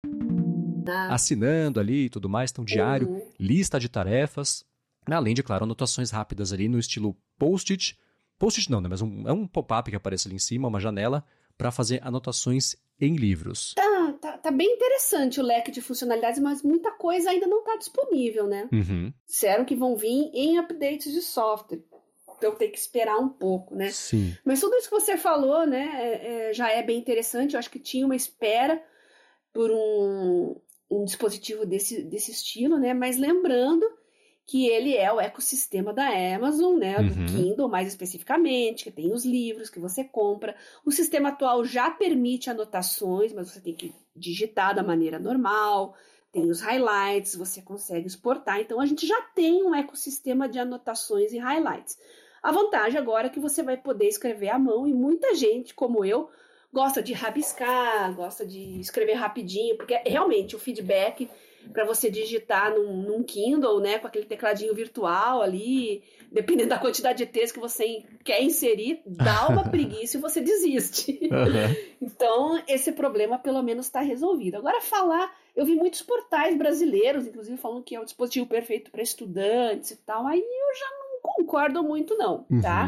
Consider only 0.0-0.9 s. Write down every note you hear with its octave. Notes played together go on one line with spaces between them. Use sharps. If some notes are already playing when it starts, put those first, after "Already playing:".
D4
A3
A#3
F3
E3